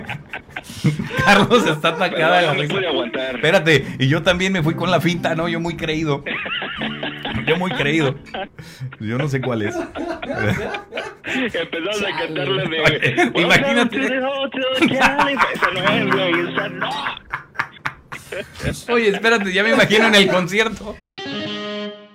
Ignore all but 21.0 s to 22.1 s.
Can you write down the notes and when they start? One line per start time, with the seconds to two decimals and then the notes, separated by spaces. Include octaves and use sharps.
21.19 G4
21.26 C#4
21.33 G#3
21.39 D#4
21.46 G#3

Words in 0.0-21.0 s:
Carlos está atacado de la risa. Espérate, y yo también me fui con la finta, ¿no? Yo muy creído. Yo muy creído. Yo no sé cuál es. Empezamos a cantarle de. Imagínate. Oye, espérate, ya me imagino en el concierto.